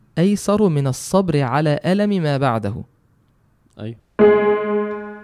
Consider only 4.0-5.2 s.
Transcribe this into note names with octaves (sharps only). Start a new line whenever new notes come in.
G#3 G#4